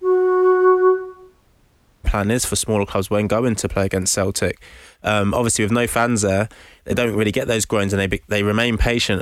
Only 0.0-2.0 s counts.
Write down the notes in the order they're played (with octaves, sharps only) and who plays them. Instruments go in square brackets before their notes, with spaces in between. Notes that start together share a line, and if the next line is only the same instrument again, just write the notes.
[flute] F#4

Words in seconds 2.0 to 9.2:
plan is for smaller clubs when going to play against Celtic. Um, obviously, with no fans there, they don't really get those groans, and they they remain patient.